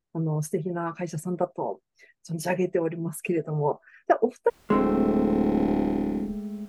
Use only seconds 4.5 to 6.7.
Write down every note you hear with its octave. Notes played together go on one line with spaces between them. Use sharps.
D1 G#3 A3 C4